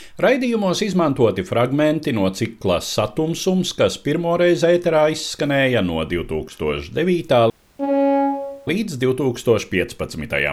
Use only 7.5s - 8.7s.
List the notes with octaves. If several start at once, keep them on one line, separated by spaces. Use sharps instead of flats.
C#4